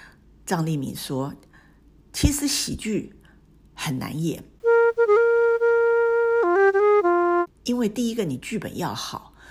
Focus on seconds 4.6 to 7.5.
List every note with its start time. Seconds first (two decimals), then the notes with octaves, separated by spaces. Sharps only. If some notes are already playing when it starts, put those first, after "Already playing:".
4.64 A#4
4.97 A#4
5.07 G#4
5.16 A#4
5.60 A#4
6.43 F4
6.56 G4
6.73 G4
6.80 G#4
7.03 F4